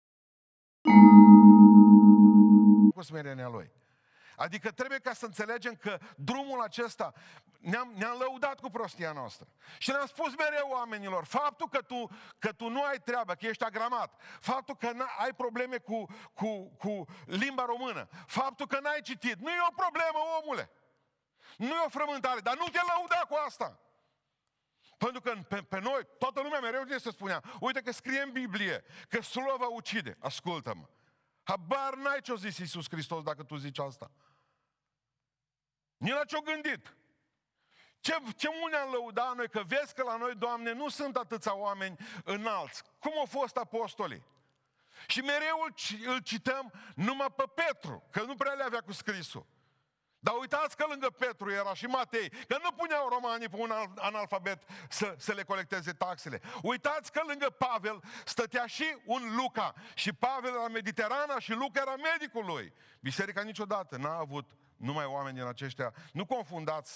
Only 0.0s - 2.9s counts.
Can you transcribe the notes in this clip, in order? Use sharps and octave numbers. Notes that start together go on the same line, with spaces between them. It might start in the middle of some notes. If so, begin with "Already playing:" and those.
G#3 A#3 D#4